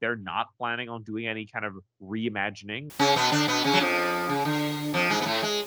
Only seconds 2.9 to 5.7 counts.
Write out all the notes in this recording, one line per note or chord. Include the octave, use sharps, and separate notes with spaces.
C#3 C#4
B2 B3
D3 D4
B2 B3
C#3 C#4
F#3
F2 F3
C#3
D3
F2 F3
G#2 G#3
B3
A2 A3
G#3